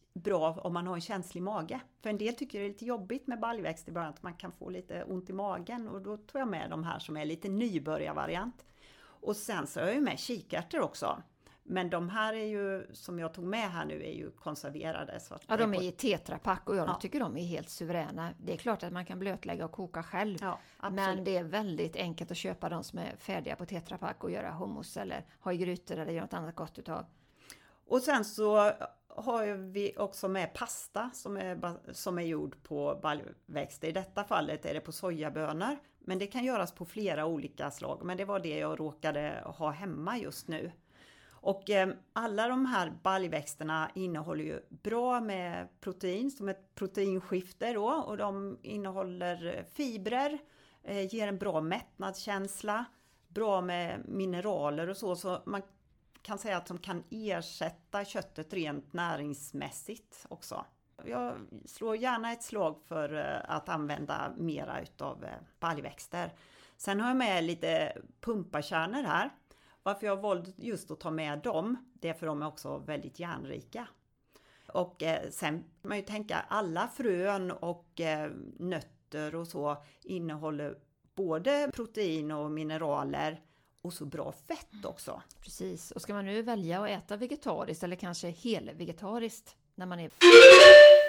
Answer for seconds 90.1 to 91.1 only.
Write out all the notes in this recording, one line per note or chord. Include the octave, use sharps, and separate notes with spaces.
F4
A#4
C5
F#4
D5